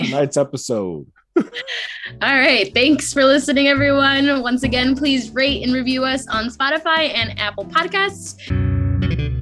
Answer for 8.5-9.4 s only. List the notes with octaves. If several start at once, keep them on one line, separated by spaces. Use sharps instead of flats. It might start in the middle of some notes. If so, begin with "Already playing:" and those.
Already playing: C#2 F#2 B2 F#3
F#2 F#3
E3
D3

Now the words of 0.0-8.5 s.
tonight's episode? All right. Thanks for listening, everyone. Once again, please rate and review us on Spotify and Apple Podcasts.